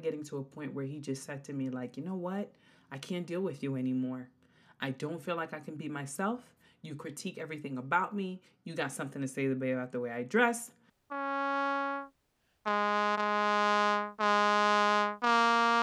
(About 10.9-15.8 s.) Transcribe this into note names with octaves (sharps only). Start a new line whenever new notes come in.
C#4
G#3
G#3
G#3
A#3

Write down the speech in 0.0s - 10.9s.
getting to a point where he just said to me, like, you know what? I can't deal with you anymore. I don't feel like I can be myself. You critique everything about me. You got something to say about the way I dress,